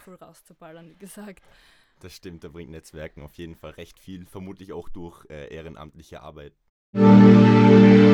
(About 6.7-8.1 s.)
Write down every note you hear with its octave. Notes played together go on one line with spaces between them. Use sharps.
A#2 G3 D4 A4